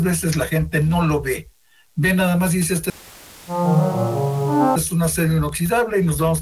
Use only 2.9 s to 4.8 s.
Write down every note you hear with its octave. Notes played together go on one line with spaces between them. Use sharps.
F3
D#3
F#3
A#2
C#3
C#3
D4
C4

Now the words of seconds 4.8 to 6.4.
es un acero inoxidable y nos vamos